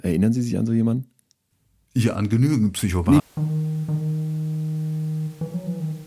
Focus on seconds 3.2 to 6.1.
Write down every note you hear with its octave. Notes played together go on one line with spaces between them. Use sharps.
D#3
D#3
E3
F#3
E3
D#3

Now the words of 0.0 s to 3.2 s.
Erinnern Sie sich an so jemanden? Ja, an genügend Psychopathen.